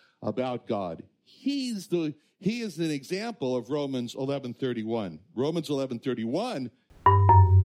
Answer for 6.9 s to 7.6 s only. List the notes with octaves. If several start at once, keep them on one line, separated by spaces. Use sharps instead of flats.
G2
F#2